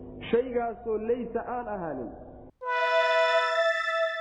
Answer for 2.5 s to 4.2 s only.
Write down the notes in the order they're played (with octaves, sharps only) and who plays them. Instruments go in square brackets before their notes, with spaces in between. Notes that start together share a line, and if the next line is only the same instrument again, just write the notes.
[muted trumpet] B4 [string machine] E5 A6